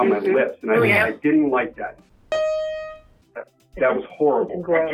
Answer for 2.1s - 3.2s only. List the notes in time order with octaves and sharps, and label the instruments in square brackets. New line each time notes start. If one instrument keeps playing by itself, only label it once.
[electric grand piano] D#5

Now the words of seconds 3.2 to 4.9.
That, that was horrible. Gross.